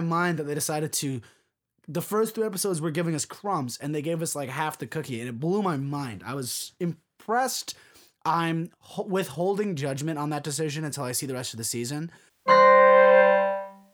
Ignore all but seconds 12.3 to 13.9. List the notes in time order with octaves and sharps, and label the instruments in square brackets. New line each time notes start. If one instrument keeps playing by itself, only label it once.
[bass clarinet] G3 [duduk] C5 [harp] C6 F#6 A#6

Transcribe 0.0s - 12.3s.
mind that they decided to. The first two episodes were giving us crumbs, and they gave us like half the cookie, and it blew my mind. I was impressed. I'm ho- withholding judgment on that decision until I see the rest of the season.